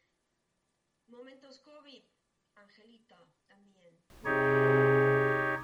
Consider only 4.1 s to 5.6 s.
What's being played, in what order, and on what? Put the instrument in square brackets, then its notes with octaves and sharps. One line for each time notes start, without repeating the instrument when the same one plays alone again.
[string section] C3 [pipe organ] D#4 G4 C#5 [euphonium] G#4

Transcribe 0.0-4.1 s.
Momentos COVID, Angelita también.